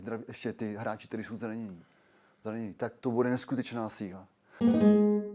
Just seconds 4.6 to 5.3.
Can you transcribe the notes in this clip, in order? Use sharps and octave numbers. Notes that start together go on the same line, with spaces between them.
A#3
B3
D#4
G#3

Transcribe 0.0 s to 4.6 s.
zdraví, ještě ty hráči, kteří jsou zranění, zranění, tak to bude neskutečná síla.